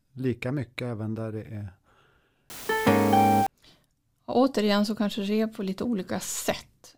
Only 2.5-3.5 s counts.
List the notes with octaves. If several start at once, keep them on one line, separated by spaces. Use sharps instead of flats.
A4
G#2 A#3 C#4
G5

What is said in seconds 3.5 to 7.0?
Återigen så kanske det är på lite olika sätt.